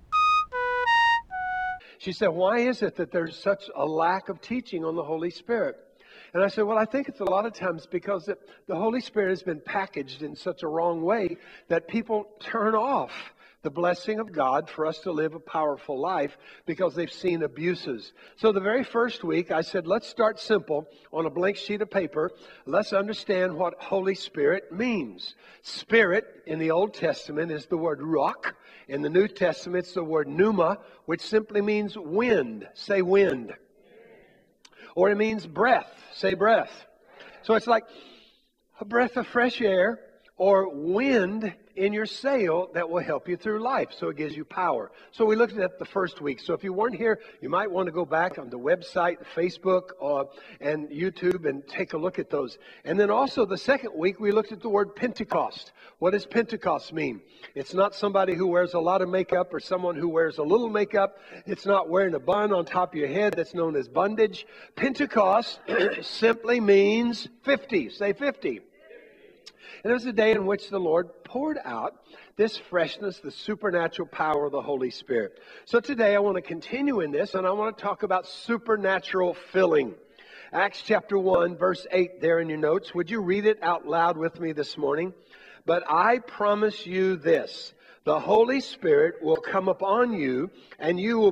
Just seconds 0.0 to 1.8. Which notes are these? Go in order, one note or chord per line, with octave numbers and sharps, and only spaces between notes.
D#6
B4
A#5
F#5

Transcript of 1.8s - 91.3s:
She said, why is it that there's such a lack of teaching on the Holy Spirit? And I said, well, I think it's a lot of times because the, the Holy Spirit has been packaged in such a wrong way that people turn off the blessing of God for us to live a powerful life because they've seen abuses. So the very first week, I said, let's start simple on a blank sheet of paper. Let's understand what Holy Spirit means. Spirit in the Old Testament is the word ruach. In the New Testament, it's the word pneuma, which simply means wind. Say wind. Or it means breath. Say breath. So it's like a breath of fresh air or wind in your sail that will help you through life. So it gives you power. So we looked at the first week. So if you weren't here, you might want to go back on the website, Facebook, uh, and YouTube and take a look at those. And then also the second week, we looked at the word Pentecost. What does Pentecost mean? It's not somebody who wears a lot of makeup or someone who wears a little makeup. It's not wearing a bun on top of your head that's known as bondage. Pentecost simply means 50. Say 50. And it was a day in which the Lord poured out this freshness, the supernatural power of the Holy Spirit. So today I want to continue in this and I want to talk about supernatural filling. Acts chapter 1, verse 8, there in your notes. Would you read it out loud with me this morning? But I promise you this the Holy Spirit will come upon you and you will